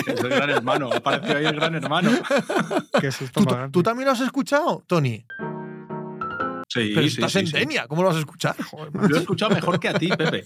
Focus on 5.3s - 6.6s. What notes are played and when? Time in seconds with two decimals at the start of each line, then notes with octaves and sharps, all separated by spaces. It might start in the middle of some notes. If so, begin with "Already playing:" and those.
Already playing: G6
5.39 D#3 F#3 A3
5.90 D#3 F#3 A3
6.21 E6
6.30 F6
6.40 A#2 F3 G#3 C4 E6 F#6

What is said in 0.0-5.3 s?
Es el gran hermano. Apareció ahí el gran hermano. Qué susto ¿Tú, también lo has escuchado, Tony?